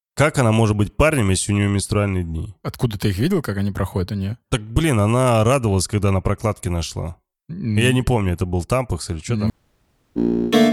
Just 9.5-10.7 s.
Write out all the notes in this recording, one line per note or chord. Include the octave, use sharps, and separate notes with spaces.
A#1
D3 A3 A#3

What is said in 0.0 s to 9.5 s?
Как она может быть парнем, если у нее менструальные дни? Откуда ты их видел, как они проходят у нее? Так, блин, она радовалась, когда на прокладке нашла. Я не помню, это был тампакс или что там.